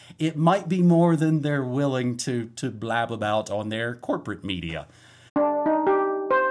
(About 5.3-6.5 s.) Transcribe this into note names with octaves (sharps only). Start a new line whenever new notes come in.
D4
D#4
G4
C5